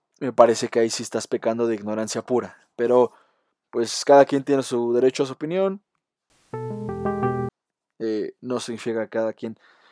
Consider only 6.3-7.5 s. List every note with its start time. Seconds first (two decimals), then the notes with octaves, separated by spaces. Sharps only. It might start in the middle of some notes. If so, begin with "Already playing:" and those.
6.53 B2 A4
6.70 G#3
6.88 E2 G4
7.05 G#3 G4
7.23 B2 G4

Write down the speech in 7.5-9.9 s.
Eh, no significa que cada quien